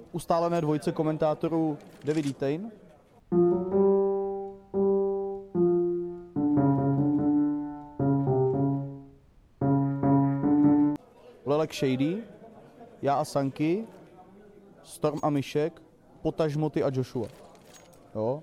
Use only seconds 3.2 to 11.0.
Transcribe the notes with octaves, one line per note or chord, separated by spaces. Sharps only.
F3
F#3
G3
G3
F3
D3
C#3
C#3
D3
D3
C#3
C3
C#3
C#3
C#3
D3
D3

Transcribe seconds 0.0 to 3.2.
ustálené dvojice komentátorů David Etain,